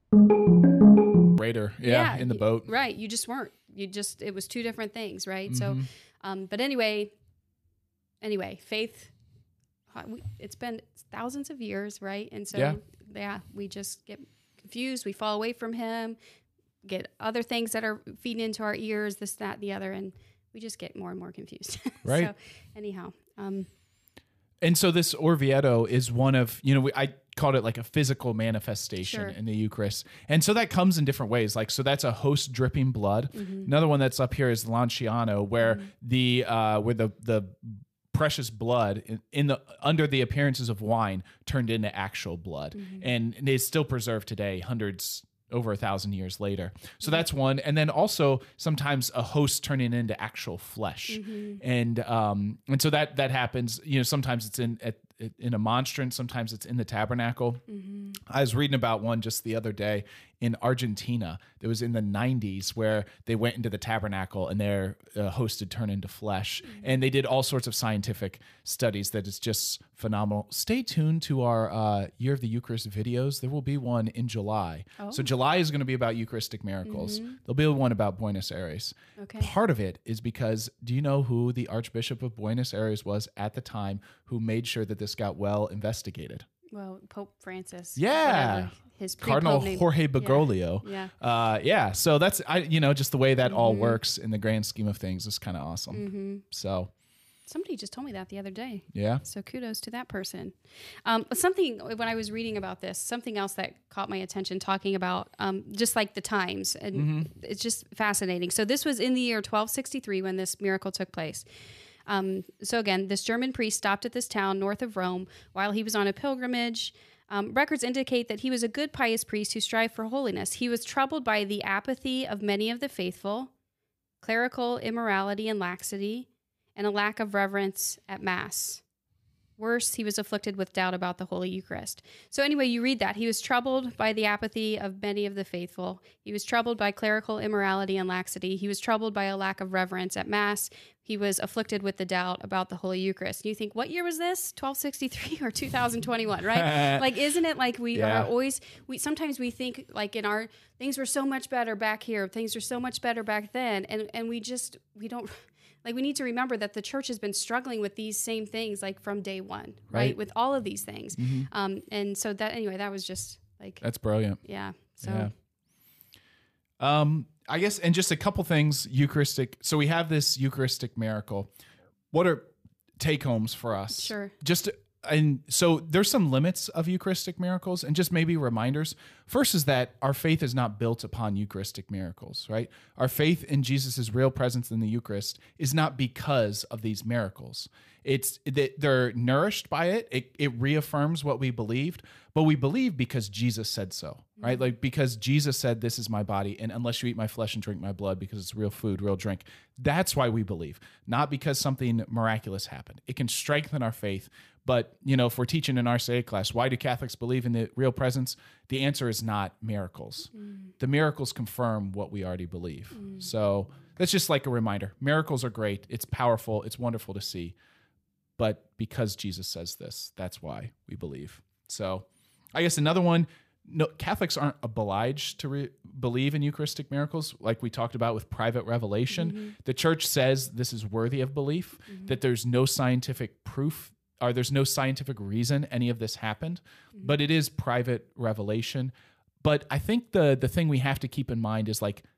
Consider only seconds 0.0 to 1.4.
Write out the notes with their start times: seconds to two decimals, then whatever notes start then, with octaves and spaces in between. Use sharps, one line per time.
0.13 G#3
0.30 G#4
0.47 F3
0.64 C#4
0.81 G#3
0.97 G#4
1.14 F3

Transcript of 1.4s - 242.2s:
radar yeah, in the boat Right. You just weren't. You just it was two different things, right? Mm-hmm. So um but anyway, anyway, faith uh, it's been thousands of years, right? And so Yeah. yeah. we just get confused, we fall away from him, get other things that are feeding into our ears, this that the other and we just get more and more confused. Right. so anyhow, um And so this Orvieto is one of, you know, we, I called it like a physical manifestation Sure. in the Eucharist. And so that comes in different ways. Like, so that's a host dripping blood. Mm-hmm. Another one that's up here is Lanciano, where the, uh, where the, the, precious blood in, in the under the appearances of wine turned into actual blood Mm-hmm. and is still preserved today hundreds over a thousand years later so that's one and then also sometimes a host turning into actual flesh and um and so that that happens you know sometimes it's in at, in a monstrance sometimes it's in the tabernacle. Mm-hmm. I was reading about one just the other day in Argentina. That was in the 90s where they went into the tabernacle and their uh, host had turned into flesh. And they did all sorts of scientific studies that is just phenomenal. Stay tuned to our uh, Year of the Eucharist videos. There will be one in July. So July is going to be about Eucharistic miracles. There'll be one about Buenos Aires. Okay. Part of it is because do you know who the Archbishop of Buenos Aires was at the time who made sure that this got well investigated? Well, Pope Francis. Yeah. whatever his Cardinal Jorge Yeah. Bergoglio. Yeah. Uh, yeah. So that's I you know just the way that all Mm-hmm. works in the grand scheme of things is kind of awesome. So Somebody just told me that the other day. yeah. So kudos to that person. Um, something when I was reading about this, something else that caught my attention, talking about um, just like the times, and it's just fascinating. So this was in the year 1263 when this miracle took place. Um, so again, this German priest stopped at this town north of Rome while he was on a pilgrimage. Um, records indicate that he was a good, pious priest who strived for holiness. He was troubled by the apathy of many of the faithful, clerical immorality and laxity, and a lack of reverence at Mass. Worse, he was afflicted with doubt about the Holy Eucharist. So, anyway, you read that. He was troubled by the apathy of many of the faithful. He was troubled by clerical immorality and laxity. He was troubled by a lack of reverence at Mass. He was afflicted with the doubt about the Holy Eucharist. And you think, what year was this? 1263 or 2021, right? like, isn't it like we Yeah. are always, we sometimes we think like in our things were so much better back here, things were so much better back then. And, and we just, we don't, like we need to remember that the church has been struggling with these same things like from day one right, Right. with all of these things um and so that anyway that was just like That's brilliant. yeah so Yeah. Um, I guess, and just a couple things Eucharistic. So we have this Eucharistic miracle. What are take homes for us? Sure. Just and so there's some limits of Eucharistic miracles, and just maybe reminders. First is that our faith is not built upon Eucharistic miracles, right? Our faith in Jesus' real presence in the Eucharist is not because of these miracles. It's that they're nourished by it. It it reaffirms what we believed, but we believe because Jesus said so, right? Like because Jesus said, "This is my body," and unless you eat my flesh and drink my blood, because it's real food, real drink. That's why we believe, not because something miraculous happened. It can strengthen our faith, but you know, if we're teaching an RCA class, why do Catholics believe in the real presence? The answer is not miracles. Mm. The miracles confirm what we already believe. Mm. So that's just like a reminder. Miracles are great. It's powerful. It's wonderful to see. But because Jesus says this, that's why we believe. So I guess another one no, Catholics aren't obliged to re- believe in Eucharistic miracles, like we talked about with private revelation. Mm-hmm. The church says this is worthy of belief, mm-hmm. that there's no scientific proof or there's no scientific reason any of this happened, mm-hmm. but it is private revelation. But I think the the thing we have to keep in mind is like